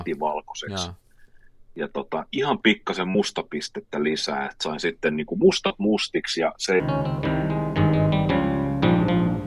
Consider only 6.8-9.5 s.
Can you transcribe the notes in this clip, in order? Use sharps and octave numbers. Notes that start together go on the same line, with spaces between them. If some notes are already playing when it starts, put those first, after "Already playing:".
Already playing: C#2 C3 D#3
C#4
C4
C2 C3 D#3 G3
G#3
G#1 G2 D#3 G#3
G#3
G3
C#2 C#3 F3 G3
A#1 G#2 F3 G3
F3